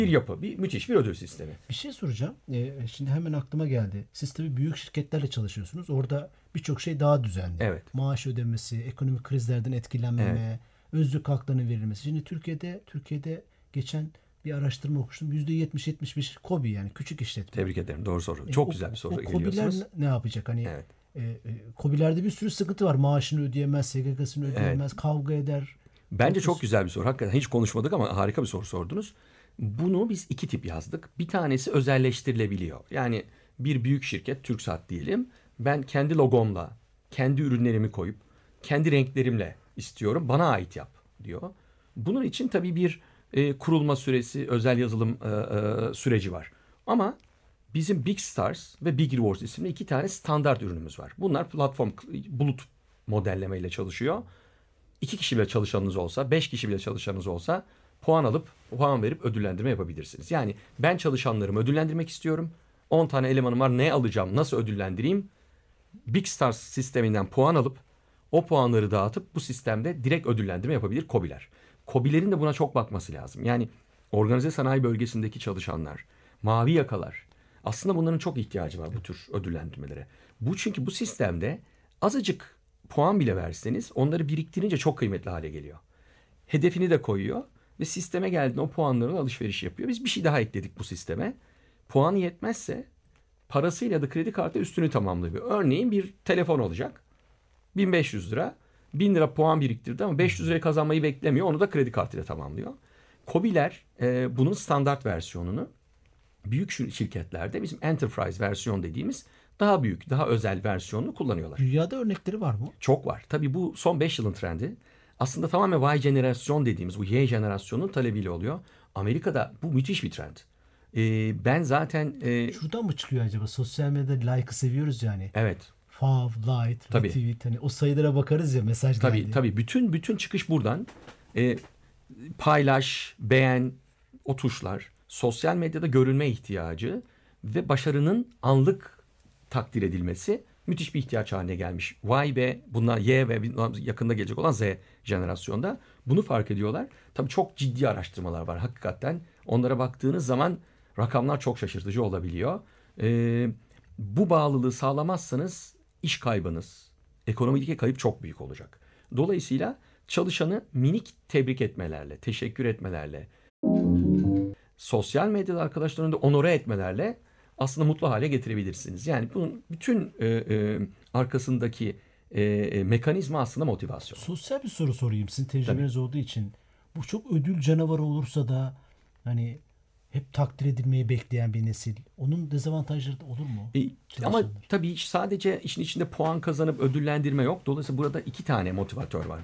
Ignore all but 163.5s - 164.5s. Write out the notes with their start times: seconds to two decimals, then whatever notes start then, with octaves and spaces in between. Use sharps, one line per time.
163.63 F3 G#3 C4 D#4
163.84 F2
164.03 D3 F#3
164.23 G2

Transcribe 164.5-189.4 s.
sosyal medyada arkadaşlarını da onore etmelerle aslında mutlu hale getirebilirsiniz. Yani bunun bütün e, e, arkasındaki e, e, mekanizma aslında motivasyon. Sosyal bir soru sorayım sizin tecrübeniz olduğu için. Bu çok ödül canavarı olursa da hani hep takdir edilmeyi bekleyen bir nesil. Onun dezavantajları da olur mu? E, ama tabii sadece işin içinde puan kazanıp ödüllendirme yok. Dolayısıyla burada iki tane motivatör var.